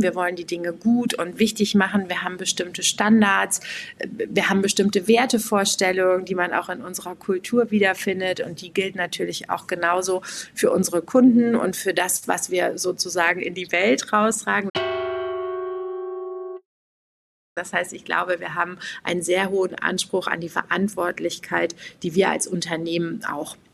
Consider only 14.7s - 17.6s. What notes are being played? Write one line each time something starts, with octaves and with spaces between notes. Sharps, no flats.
F#4 G4 E5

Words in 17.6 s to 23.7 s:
Das heißt, ich glaube, wir haben einen sehr hohen Anspruch an die Verantwortlichkeit, die wir als Unternehmen auch